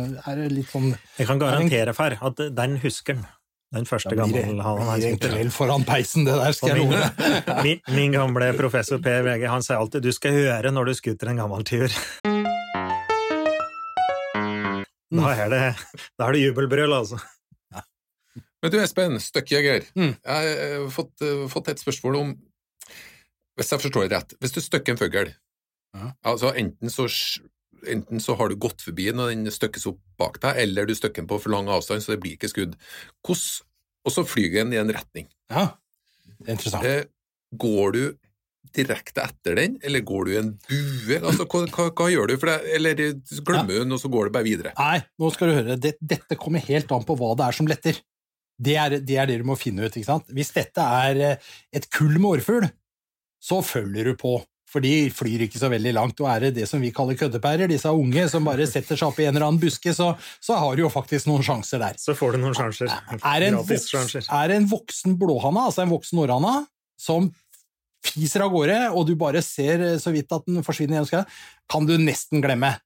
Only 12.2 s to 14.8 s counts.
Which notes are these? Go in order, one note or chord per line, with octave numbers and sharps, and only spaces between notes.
G#3
F5
F#2
A5
A4
D#4
D#5
E6
F#5
C#5
G#2
G2